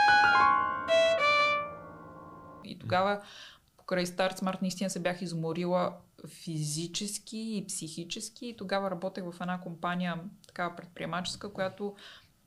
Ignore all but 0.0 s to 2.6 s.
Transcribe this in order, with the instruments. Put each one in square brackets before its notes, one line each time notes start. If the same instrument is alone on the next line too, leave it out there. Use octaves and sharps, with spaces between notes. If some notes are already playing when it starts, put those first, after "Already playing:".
Already playing: [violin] G#5 [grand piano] G6
[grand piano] F#6
F6
C6
C#6
[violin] E5
D5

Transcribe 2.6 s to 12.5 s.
И тогава покрай Start Smart наистина се бях изморила физически и психически и тогава работех в една компания, такава предприемаческа, която